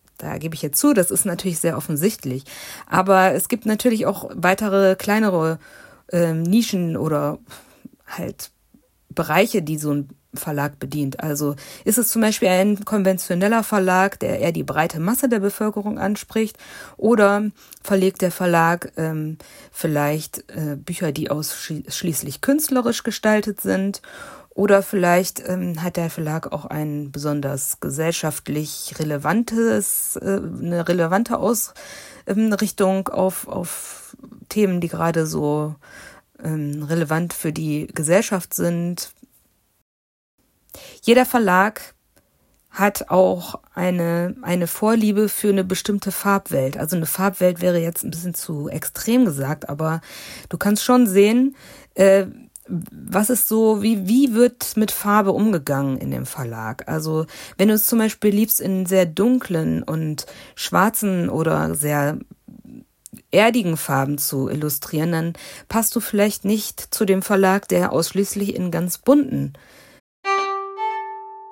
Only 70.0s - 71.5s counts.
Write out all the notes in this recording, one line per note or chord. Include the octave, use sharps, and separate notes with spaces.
G4
A4